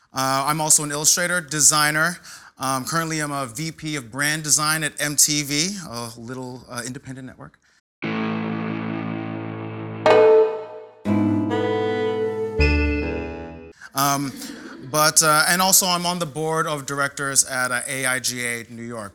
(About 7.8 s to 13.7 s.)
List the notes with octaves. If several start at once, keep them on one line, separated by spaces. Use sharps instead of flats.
A2 E3
D#4 A4 B4
G#2 B2 D4 E4
B3 A4
D2 D4 D#7 E7
E2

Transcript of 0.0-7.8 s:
Uh, I'm also an illustrator, designer. Um, currently, I'm a VP of brand design at MTV, a little uh, independent network.